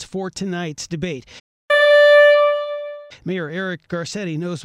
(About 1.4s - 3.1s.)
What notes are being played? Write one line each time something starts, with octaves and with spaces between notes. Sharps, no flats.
D5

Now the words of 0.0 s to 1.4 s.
for tonight's debate?